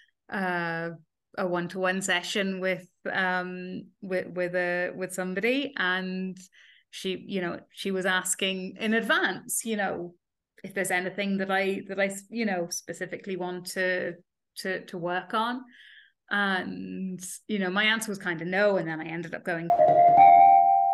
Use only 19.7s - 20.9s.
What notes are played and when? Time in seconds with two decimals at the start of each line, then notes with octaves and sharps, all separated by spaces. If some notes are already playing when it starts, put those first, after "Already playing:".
Already playing: F5
19.79 D#5
19.88 F5
20.08 F5
20.17 G5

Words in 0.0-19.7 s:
uh a one-to-one session with um with with a with somebody and she you know she was asking in advance you know if there's anything that I that I you know specifically want to to to work on and you know my answer was kind of no and then I ended up going